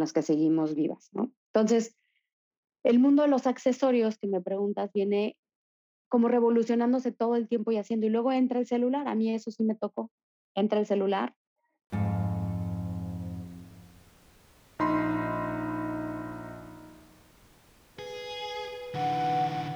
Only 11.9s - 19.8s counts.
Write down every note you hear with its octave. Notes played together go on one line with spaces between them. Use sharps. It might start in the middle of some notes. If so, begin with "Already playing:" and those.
F2 G#2
A#1 D#4 B5 C6
G#4 B4
D3 E3 F#5